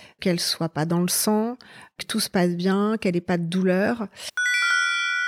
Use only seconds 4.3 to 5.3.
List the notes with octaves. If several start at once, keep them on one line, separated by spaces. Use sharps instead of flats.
F#6
B6
D7
F6
F#6